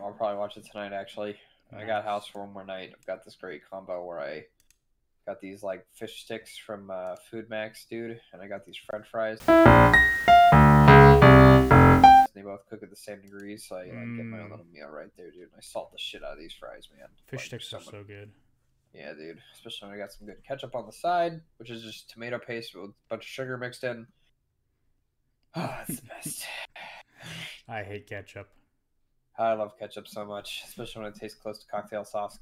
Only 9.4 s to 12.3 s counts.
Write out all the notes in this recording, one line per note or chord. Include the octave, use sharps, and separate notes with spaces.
E4
A#1
A#6
F5
D2
C#2
C2
F1
G5